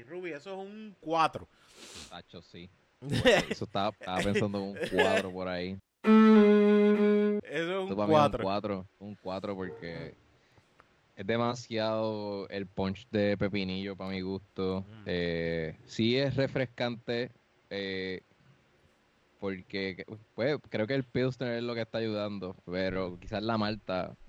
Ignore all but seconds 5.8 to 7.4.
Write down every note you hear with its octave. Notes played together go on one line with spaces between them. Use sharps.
A3
G#3
G#3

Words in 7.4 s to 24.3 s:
es Esto un para mí es un 4. 4. Un 4 porque es demasiado el punch de pepinillo para mi gusto. Mm. Eh, sí es refrescante eh, porque pues, creo que el Pilsner es lo que está ayudando, pero quizás la malta,